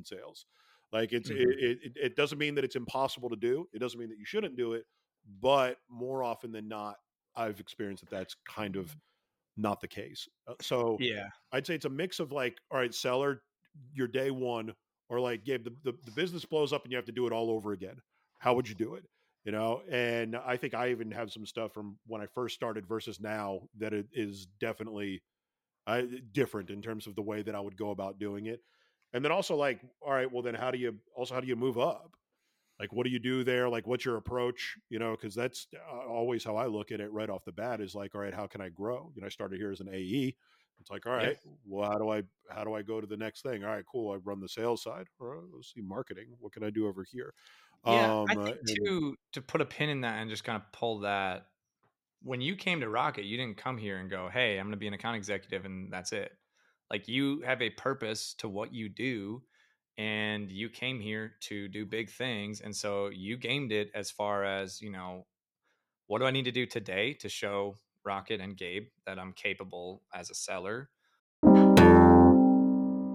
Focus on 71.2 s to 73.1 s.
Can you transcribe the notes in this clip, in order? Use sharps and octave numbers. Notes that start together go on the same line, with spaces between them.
G3 C4 D#4
F2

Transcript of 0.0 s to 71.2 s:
sales. Like it's mm-hmm. it, it, it doesn't mean that it's impossible to do. It doesn't mean that you shouldn't do it, but more often than not, I've experienced that that's kind of not the case. Uh, so yeah, I'd say it's a mix of like, all right, seller, your day one, or like, Gabe, the, the, the business blows up and you have to do it all over again. How would you do it? you know and i think i even have some stuff from when i first started versus now that it is definitely uh, different in terms of the way that i would go about doing it and then also like all right well then how do you also how do you move up like what do you do there like what's your approach you know because that's uh, always how i look at it right off the bat is like all right how can i grow you know i started here as an ae it's like, all right, yeah. well, how do I how do I go to the next thing? All right, cool. I run the sales side. Right, let's see marketing. What can I do over here? Yeah, um, I think too to put a pin in that and just kind of pull that. When you came to Rocket, you didn't come here and go, "Hey, I'm going to be an account executive," and that's it. Like you have a purpose to what you do, and you came here to do big things, and so you gamed it as far as you know. What do I need to do today to show Rocket and Gabe that I'm capable as a seller.